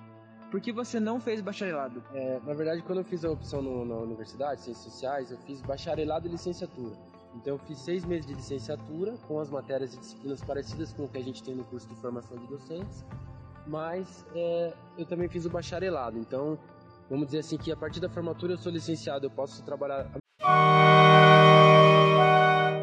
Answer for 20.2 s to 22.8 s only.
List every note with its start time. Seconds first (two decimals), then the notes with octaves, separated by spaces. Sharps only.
20.45 D#3 G3 D#5 F#5 C#6
22.18 F#5